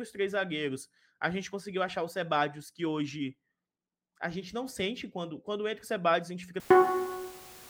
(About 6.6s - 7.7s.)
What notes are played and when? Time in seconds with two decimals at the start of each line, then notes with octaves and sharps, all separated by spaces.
6.70 F#4